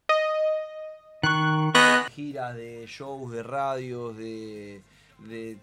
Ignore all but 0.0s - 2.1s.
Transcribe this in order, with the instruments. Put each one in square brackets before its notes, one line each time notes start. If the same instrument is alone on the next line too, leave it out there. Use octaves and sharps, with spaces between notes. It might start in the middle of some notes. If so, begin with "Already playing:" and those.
[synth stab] D#5
[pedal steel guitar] D#3 C#6 [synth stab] F#6
[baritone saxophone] B3 [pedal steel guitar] G#4 D#5 C#6 [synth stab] F#6 A#6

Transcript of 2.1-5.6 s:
giras, de shows, de radios, de, de